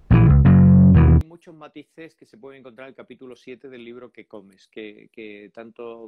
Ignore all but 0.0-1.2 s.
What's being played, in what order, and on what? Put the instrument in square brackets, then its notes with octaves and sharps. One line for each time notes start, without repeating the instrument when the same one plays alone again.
[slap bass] A#1 D#3 E3
C#2
F#2 C#3 F#3
D#2 B2 E3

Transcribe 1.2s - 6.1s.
muchos matices que se pueden encontrar en el capítulo 7 del libro que comes, que, tanto